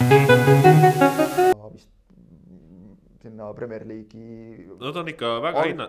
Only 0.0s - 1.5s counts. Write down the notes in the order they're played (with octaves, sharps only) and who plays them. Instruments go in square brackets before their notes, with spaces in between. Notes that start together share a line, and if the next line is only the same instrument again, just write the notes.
[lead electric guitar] B2
[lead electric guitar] C#3 [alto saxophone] G#4
[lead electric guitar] B2 [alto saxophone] B4
[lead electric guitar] C#3 [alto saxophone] G#4
[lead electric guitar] D#3 [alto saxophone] F#4
[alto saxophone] F#4
C#4
D#4
F#4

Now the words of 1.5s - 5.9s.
vist sinna Premier League'i. no ta on ikka väga hinna-.